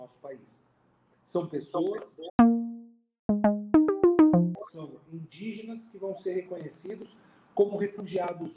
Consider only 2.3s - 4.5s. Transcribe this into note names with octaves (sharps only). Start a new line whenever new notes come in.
A#3
G#3
G#3
D#4
G4
F4
D#4
F3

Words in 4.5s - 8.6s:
são indígenas que vão ser reconhecidos como refugiados